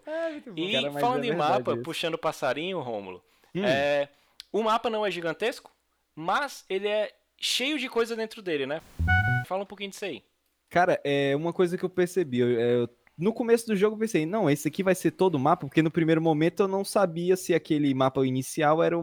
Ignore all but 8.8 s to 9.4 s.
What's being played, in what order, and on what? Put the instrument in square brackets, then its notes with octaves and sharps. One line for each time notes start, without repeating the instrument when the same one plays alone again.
[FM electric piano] E2
[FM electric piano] F#2 [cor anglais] F#5
[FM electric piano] G#2
[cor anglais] F#5
[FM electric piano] B2